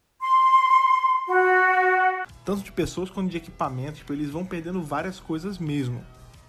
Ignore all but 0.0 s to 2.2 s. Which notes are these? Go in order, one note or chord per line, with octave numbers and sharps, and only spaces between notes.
C6
F#4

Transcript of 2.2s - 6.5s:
tanto de pessoas quanto de equipamento, tipo, eles vão perdendo várias coisas mesmo.